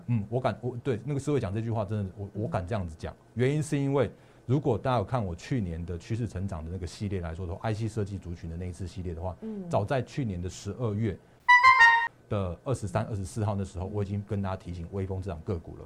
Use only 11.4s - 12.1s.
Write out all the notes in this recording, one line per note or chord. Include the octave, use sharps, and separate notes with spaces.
B5
C6
A#5